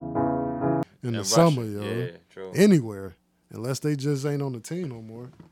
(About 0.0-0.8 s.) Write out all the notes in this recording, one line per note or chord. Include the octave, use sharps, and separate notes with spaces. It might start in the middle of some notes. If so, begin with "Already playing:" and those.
Already playing: E2 C#3 E3
E2 C#3 E3
C#3 E3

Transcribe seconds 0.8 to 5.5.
In the Russia, summer, yo. Yeah, true. Anywhere. Unless they just ain't on the team no more.